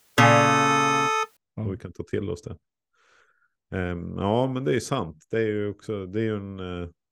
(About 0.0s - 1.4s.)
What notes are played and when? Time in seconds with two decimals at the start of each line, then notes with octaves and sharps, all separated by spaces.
0.18 A#2 C#3 A4 D#6